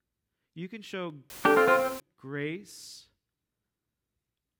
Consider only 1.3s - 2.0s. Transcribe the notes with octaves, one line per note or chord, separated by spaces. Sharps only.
D4 G4 A4
C4 F4
C4 F4 C5
C4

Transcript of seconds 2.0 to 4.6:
grace